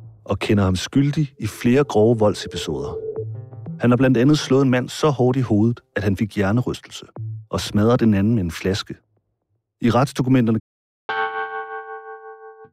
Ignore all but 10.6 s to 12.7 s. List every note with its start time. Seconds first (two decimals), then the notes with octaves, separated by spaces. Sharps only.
11.09 A4 G5 C#6 F#6 G6